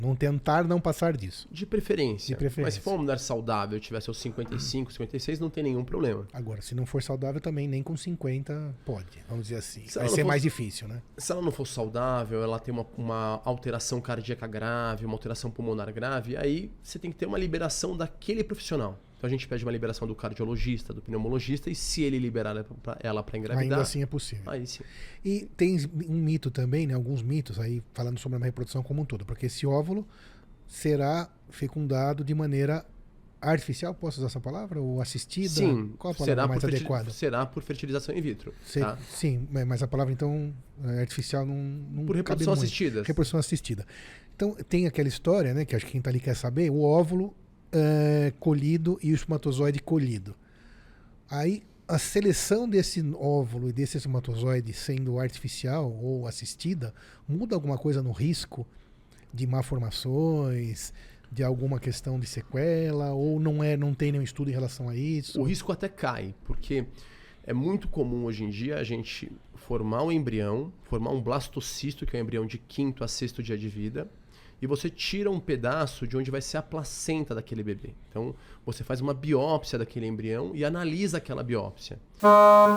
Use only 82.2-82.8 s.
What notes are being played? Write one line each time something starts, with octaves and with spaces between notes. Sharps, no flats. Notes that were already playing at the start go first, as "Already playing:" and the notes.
G#3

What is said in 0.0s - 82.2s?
Não tentar não passar disso. De preferência. De preferência. Mas se for uma mulher saudável e tiver seus 55, 56, não tem nenhum problema. Agora, se não for saudável também, nem com 50 pode, vamos dizer assim. Se Vai ser for- mais difícil, né? Se ela não for saudável, ela tem uma, uma alteração cardíaca grave, uma alteração pulmonar grave, aí você tem que ter uma liberação daquele profissional. Então a gente pede uma liberação do cardiologista, do pneumologista, e se ele liberar ela para engravidar. Ainda assim é possível. Aí sim. E tem um mito também, né? Alguns mitos aí, falando sobre a reprodução como um todo. Porque esse óvulo será fecundado de maneira artificial, posso usar essa palavra? Ou assistida? Sim. Qual a palavra será mais adequada? Será por fertilização in vitro. tá? Sim, mas a palavra então é, artificial não, não Por reprodução assistida. Reprodução assistida. Então tem aquela história, né, que acho que quem está ali quer saber, o óvulo é, colhido e o espermatozoide colhido. Aí a seleção desse óvulo e desse espermatozoide sendo artificial ou assistida muda alguma coisa no risco de malformações, de alguma questão de sequela ou não é, não tem nenhum estudo em relação a isso? O risco até cai, porque é muito comum hoje em dia a gente formar um embrião, formar um blastocisto, que é um embrião de quinto a sexto dia de vida, e você tira um pedaço de onde vai ser a placenta daquele bebê. Então, você faz uma biópsia daquele embrião e analisa aquela biópsia.